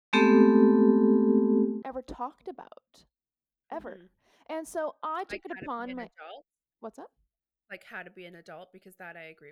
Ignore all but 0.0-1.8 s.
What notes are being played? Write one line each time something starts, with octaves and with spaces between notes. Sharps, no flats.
G#3 A3 B3 C4 G4 A4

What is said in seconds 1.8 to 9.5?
ever talked about ever. Mhm. And so I took like it how to be upon my adult What's up? Like how to be an adult because that i agree